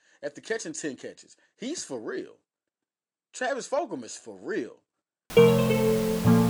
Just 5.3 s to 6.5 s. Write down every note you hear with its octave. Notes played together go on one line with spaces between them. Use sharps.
C3 F3 A3 A#4
C#5
C5
A4
A#2 F3 A#3